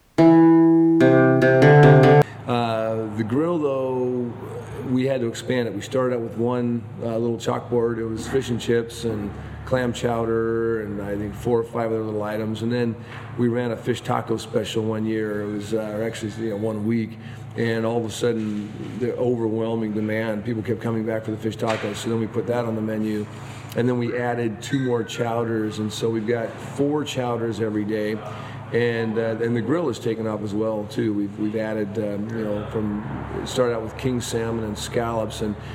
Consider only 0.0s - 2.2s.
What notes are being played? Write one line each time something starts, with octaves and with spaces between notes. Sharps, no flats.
E3
C3
C3
D3
C3
D3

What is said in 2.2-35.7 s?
Uh, the grill, though, we had to expand it. We started out with one uh, little chalkboard. It was fish and chips and clam chowder and I think four or five other little items. And then we ran a fish taco special one year. It was uh, actually you know, one week. And all of a sudden, the overwhelming demand, people kept coming back for the fish tacos. So then we put that on the menu. And then we added two more chowders. And so we've got four chowders every day and uh, and the grill has taken off as well too. We've we've added um, you know from started out with king salmon and scallops, and